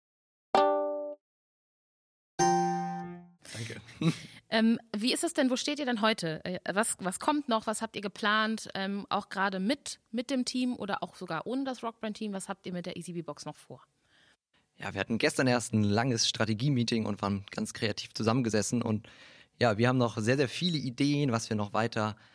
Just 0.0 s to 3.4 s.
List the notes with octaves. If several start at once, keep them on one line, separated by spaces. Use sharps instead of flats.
D4 G4
F3 G5 A#5 C6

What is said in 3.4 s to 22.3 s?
Danke. ähm, wie ist es denn, wo steht ihr denn heute? Äh, was, was kommt noch? Was habt ihr geplant? Ähm, auch gerade mit, mit dem Team oder auch sogar ohne das Rockbrand-Team? Was habt ihr mit der EasyB-Box noch vor? Ja, wir hatten gestern erst ein langes Strategie-Meeting und waren ganz kreativ zusammengesessen und ja, wir haben noch sehr, sehr viele Ideen, was wir noch weiter